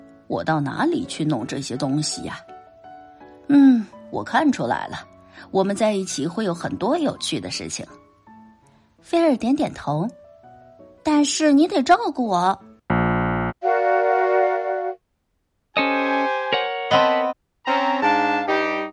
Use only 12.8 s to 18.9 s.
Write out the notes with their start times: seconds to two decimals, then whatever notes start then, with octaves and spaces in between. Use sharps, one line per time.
12.90 A#1
13.62 F#4 A#4 D5 F5
15.77 C#4 G4 A4 C5 D#5 G#5
16.53 A#4 C#5 F#5
16.91 B3 C4 D#5 A5 B5
17.66 C4 C#4 A#5
18.02 G#2 D4 F5 A5
18.47 G2 G3 D#4 G4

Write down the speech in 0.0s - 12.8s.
我到哪里去弄这些东西呀？嗯，我看出来了，我们在一起会有很多有趣的事情。菲尔点点头。但是你得照顾我，